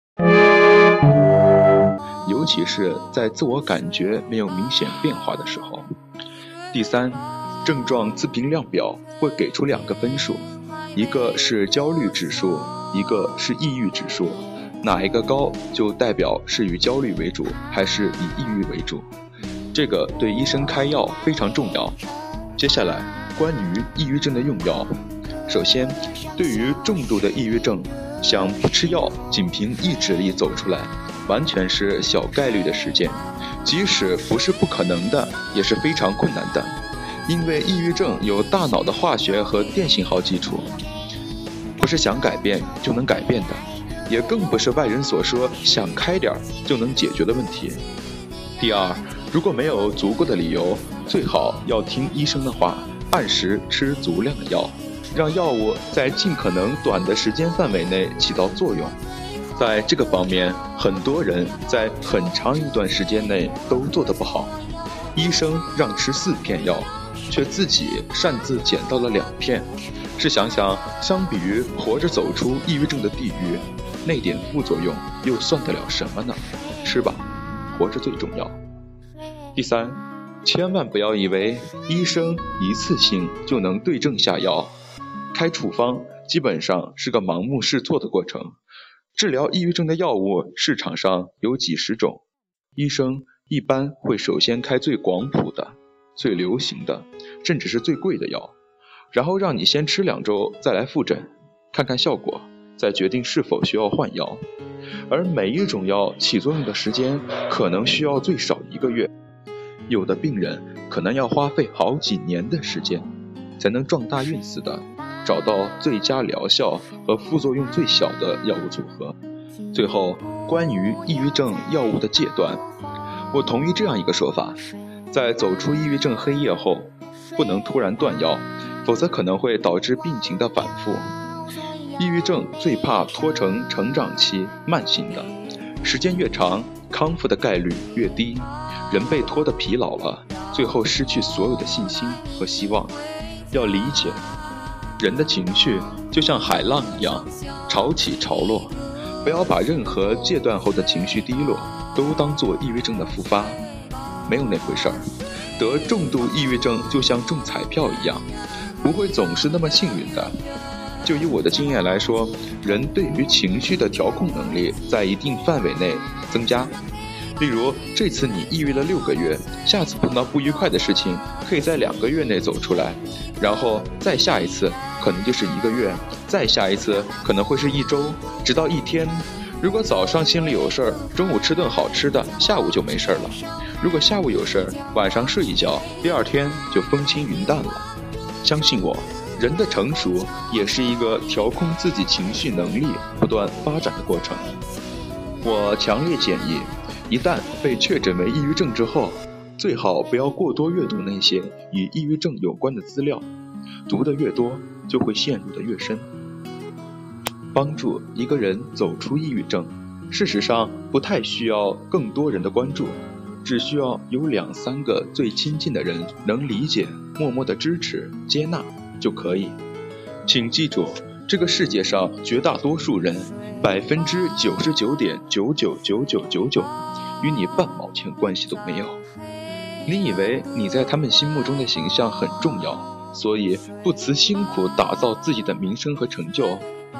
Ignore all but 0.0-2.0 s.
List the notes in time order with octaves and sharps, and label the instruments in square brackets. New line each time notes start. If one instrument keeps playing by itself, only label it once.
[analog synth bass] F3 [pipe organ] G#3 G#4 D5
[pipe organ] G2 [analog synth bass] D3 [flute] E5